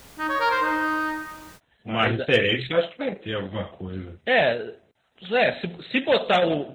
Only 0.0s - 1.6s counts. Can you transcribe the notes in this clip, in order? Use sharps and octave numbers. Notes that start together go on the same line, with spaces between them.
D#4
C#5
A#4
C5
D#4